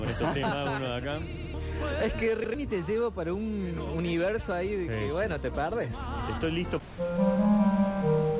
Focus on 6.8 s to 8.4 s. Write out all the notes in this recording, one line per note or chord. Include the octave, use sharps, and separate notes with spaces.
F3
G3
G#3
G3
G3
D#3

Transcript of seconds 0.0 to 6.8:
con estos temas uno de acá. Es que Rini te lleva para un universo ahí de que, Sí, bueno, te perdes. Estoy listo